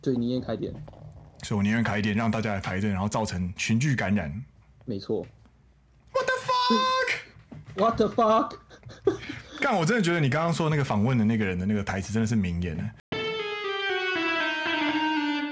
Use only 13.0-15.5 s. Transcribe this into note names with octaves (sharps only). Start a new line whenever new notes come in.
A4
G#4
G4
F#4
E4
D#4
E4
D#4
D4
D#4
D4